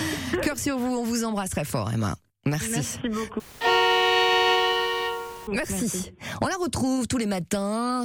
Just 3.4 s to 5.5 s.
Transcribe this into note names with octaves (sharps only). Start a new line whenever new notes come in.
F#4 A#4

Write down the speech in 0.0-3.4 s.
Cœur sur vous, on vous embrasse très fort, Emma. Merci. Merci beaucoup.